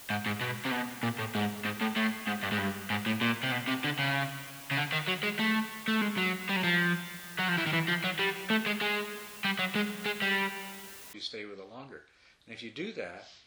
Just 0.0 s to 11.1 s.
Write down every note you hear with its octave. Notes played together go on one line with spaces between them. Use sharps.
G#2
G#2
B2
C3
B2
A#2
A2
G#2
G#2
A2
A2
G#2
G2
G#2
G2
G#2
A2
A#2
C3
B2
C3
D3
C#3
C#3
D3
D#3
F#3
G#3
A3
A3
G#3
F#3
G3
F#3
F3
F#3
F3
E3
D#3
E3
F3
F#3
G3
A3
G#3
G#3
G3
F#3
G#3
G#3
G3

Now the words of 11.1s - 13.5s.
you stay with it longer. And if you do that,